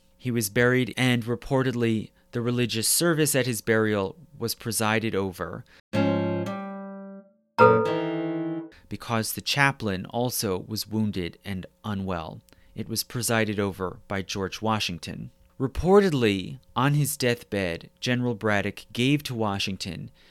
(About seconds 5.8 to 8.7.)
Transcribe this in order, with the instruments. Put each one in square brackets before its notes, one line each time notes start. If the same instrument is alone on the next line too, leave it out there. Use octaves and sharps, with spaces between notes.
[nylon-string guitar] G#2 F3 C#4
G3
[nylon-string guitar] F#2 A#2 [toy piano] A4 B4 A#5
[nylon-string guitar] D#3 E3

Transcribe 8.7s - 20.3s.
because the chaplain also was wounded and unwell. It was presided over by George Washington. Reportedly, on his deathbed, General Braddock gave to Washington